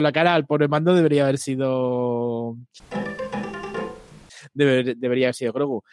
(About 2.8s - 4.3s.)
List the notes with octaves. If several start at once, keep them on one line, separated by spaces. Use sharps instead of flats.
C3 E3 G3 B3 E5
D5
C5
C3 E3 G3 B3 B4
G4
F4
G4
A2 F3 B3 F4